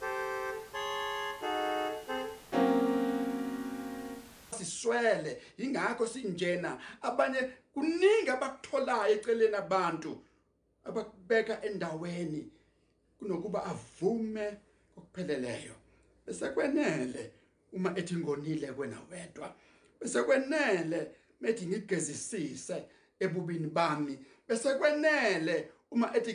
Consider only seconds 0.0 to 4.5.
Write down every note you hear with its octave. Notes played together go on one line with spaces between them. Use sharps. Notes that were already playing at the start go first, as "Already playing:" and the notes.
G4 A4 C5
G#4 C#5 A5 C6
D#4 F#4 G#4 A4
C4 G#4 A4 C5
F#3 A#3 C4 C#4 F#4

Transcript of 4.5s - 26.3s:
siswele ingakho sinjena. Abanye kuningi abakutholayo eceleni abantu abakubeka endaweni kunokuba avume okupheleleyo bese kwenele uma ethi ngonile kwena wedwa. Bese kwenele methi ngigezisise ebubini bami. Bese kwenele uma ethi